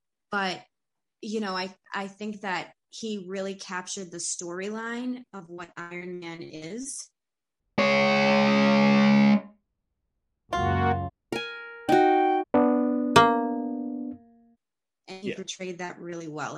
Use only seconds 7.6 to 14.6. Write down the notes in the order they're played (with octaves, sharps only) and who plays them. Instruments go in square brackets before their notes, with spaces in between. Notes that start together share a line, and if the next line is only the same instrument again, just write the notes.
[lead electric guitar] G#3 C#5
[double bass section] C#2 F#2 [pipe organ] A#3 F#4 [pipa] F4
[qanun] A#4 G#5
[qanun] D#4 F#4 [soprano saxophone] G5
[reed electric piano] B3 D4
[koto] A#3